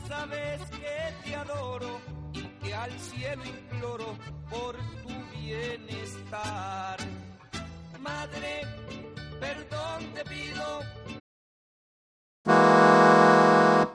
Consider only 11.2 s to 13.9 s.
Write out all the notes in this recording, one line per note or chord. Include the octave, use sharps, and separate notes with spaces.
E3 G#3 A#3 F#4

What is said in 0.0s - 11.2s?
sabes que te adoro y que al cielo imploro por tu bienestar. Madre, perdón te pido